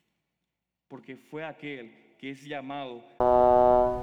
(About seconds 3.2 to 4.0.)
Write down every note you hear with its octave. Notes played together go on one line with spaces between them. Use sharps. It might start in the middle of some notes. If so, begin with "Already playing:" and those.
Already playing: B2